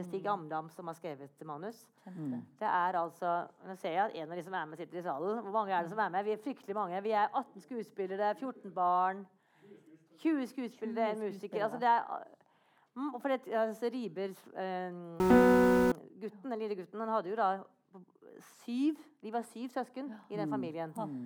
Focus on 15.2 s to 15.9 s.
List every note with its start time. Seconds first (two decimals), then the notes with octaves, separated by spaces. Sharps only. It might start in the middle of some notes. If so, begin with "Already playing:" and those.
Already playing: F#3
15.30 B3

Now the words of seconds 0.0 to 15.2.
Stig Amdam som har skrevet manus. Det er altså Nå ser jeg at en av de som er med, sitter i salen. Hvor mange er det som er med? Vi er fryktelig mange. Vi er 18 skuespillere, 14 barn, 20 skuespillere, en musiker. Altså det er Mm, for det, altså, Riber, eh,